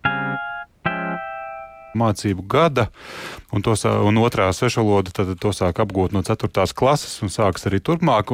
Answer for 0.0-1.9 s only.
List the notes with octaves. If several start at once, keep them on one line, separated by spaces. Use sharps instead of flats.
C#3 G3 C4 F5 G#5
F3 G#3 C#4 E5 G5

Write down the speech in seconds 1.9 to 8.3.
mācību gada. Un, tos, un otrā svešvaloda tad to sāk apgūt no 4. klases un sāks arī turpmāk.